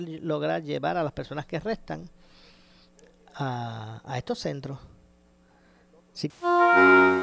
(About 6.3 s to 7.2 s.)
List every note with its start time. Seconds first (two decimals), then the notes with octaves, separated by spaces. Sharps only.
6.43 F4
6.60 A#4
6.75 F#2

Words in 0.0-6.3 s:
lograr llevar a las personas que restan a, a estos centros Así